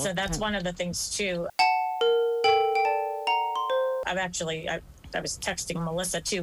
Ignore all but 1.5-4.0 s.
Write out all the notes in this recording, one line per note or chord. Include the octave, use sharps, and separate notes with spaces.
F#5 A5
A#4
A4 G5
G5
D5 A5
F#5 A#5
C6
C5